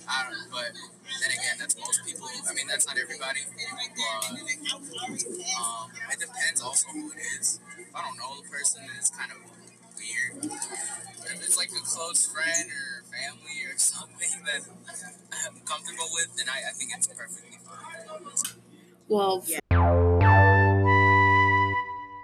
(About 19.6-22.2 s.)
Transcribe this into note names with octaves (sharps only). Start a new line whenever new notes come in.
F2
G2 A5
B5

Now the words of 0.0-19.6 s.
I don't but then again, that's most people. I mean, that's not everybody. But um, it depends also who it is. If I don't know the person, then it's kind of weird. If it's like a close friend or family or something that I'm comfortable with, then I, I think it's perfectly fine. Well, Yeah.